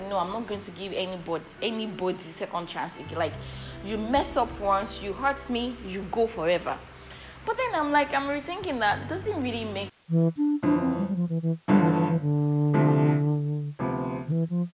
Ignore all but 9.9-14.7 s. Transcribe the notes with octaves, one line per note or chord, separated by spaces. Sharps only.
E3
D4
G1 F2 E3 D4
C4
G3
G3
F3
E3
E3
G1 G2 D3 F3 G3
E3
E3
E3
D3
C2 C3 F3 A3
D2 C3 F3 B3
D3
E3
F3